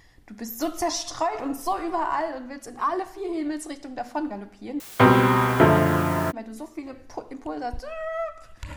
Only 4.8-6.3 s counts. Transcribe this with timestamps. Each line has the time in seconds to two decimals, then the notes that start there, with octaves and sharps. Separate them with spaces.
5.00 C#2 B2 G3 C4
5.59 F#1 F#2 D3 F3 A3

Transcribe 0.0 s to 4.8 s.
du bist so zerstreut und so überall und willst in alle vier Himmelsrichtungen davon galoppieren,